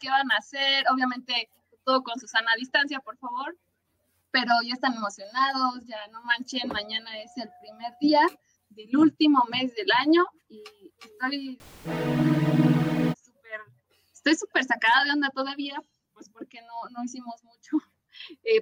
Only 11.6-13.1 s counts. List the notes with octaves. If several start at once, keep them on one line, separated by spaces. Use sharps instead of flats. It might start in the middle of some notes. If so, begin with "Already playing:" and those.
D3 E3 B3 D#4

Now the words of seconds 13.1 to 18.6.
súper estoy súper sacada de onda todavía, pues porque no, no hicimos mucho. Eh,